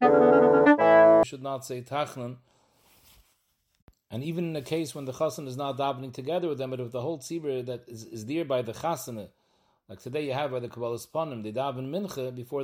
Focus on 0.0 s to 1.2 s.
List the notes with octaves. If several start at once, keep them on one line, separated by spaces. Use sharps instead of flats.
E2 D3 B3
C#4
B3
C#4
B3
C#4
D4
A2 E3 E4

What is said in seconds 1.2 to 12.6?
should not say Tachan. And even in a case when the Chasan is not davening together with them, but if the whole tzibur that is, is there by the Chasana, like today you have by the Kabbalas Panim, they daven mincha before